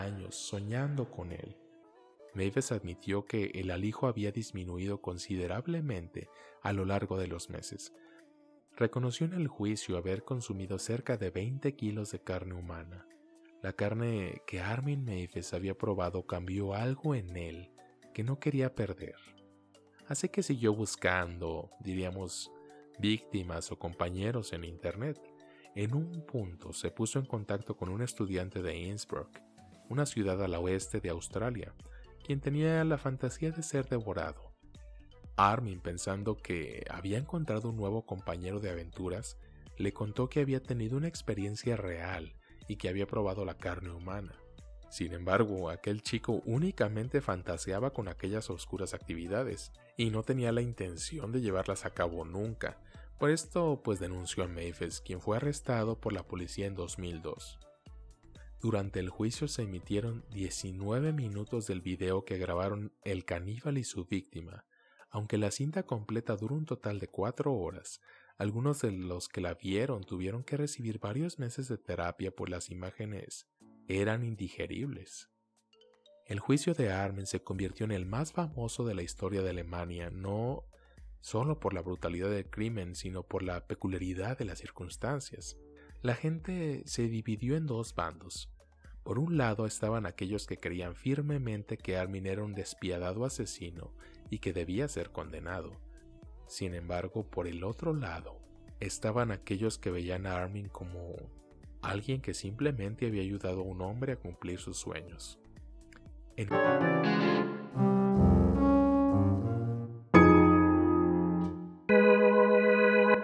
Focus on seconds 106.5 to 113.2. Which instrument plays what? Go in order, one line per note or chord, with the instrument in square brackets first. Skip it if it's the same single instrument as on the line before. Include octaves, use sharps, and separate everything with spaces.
[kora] C4 G4 A4 [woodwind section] D4 C#5
[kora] C#3 F#4 B4
[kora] E3 [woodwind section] C4 D5
[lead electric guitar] G#3 [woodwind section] F4 F#5
[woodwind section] F2 D4 F4 [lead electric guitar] G3 G#3
[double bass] C3 G3
C2 F2
C#4
G2
A#2
[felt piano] F2 D#4 G#4 D#6 G#6 C#7
[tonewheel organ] G#3 B4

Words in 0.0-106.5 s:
años, soñando con él. Mavis admitió que el alijo había disminuido considerablemente a lo largo de los meses, reconoció en el juicio haber consumido cerca de 20 kilos de carne humana. La carne que Armin Mavis había probado cambió algo en él que no quería perder. Así que siguió buscando, diríamos, víctimas o compañeros en Internet. En un punto se puso en contacto con un estudiante de Innsbruck, una ciudad al oeste de Australia, quien tenía la fantasía de ser devorado. Armin, pensando que había encontrado un nuevo compañero de aventuras, le contó que había tenido una experiencia real y que había probado la carne humana. Sin embargo, aquel chico únicamente fantaseaba con aquellas oscuras actividades y no tenía la intención de llevarlas a cabo nunca. Por esto, pues denunció a Mavis, quien fue arrestado por la policía en 2002. Durante el juicio se emitieron 19 minutos del video que grabaron el caníbal y su víctima, aunque la cinta completa duró un total de cuatro horas, algunos de los que la vieron tuvieron que recibir varios meses de terapia por las imágenes eran indigeribles. El juicio de Armin se convirtió en el más famoso de la historia de Alemania, no solo por la brutalidad del crimen, sino por la peculiaridad de las circunstancias. La gente se dividió en dos bandos. Por un lado estaban aquellos que creían firmemente que Armin era un despiadado asesino y que debía ser condenado. Sin embargo, por el otro lado, estaban aquellos que veían a Armin como alguien que simplemente había ayudado a un hombre a cumplir sus sueños. En